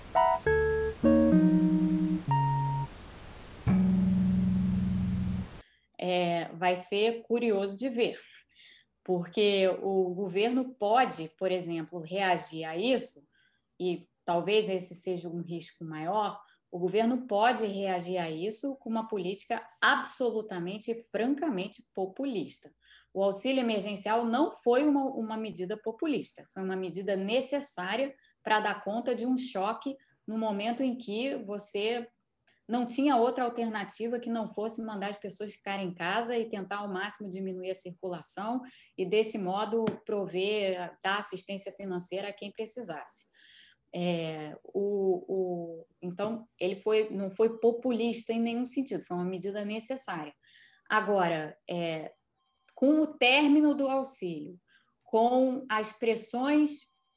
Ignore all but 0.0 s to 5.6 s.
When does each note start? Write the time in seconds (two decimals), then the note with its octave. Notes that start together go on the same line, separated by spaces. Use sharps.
0.15 E5 F#5 A#5 B5
0.46 D2 A4 G#6
1.03 D#2 A#3 D#4 C#5
1.32 F3 F#3 D#4
2.28 C#3 A#5
3.67 E1 G2 F#3 G#3